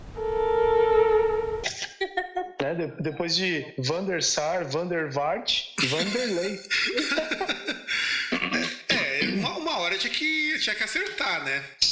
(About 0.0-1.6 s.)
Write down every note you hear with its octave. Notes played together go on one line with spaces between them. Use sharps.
A4 A#4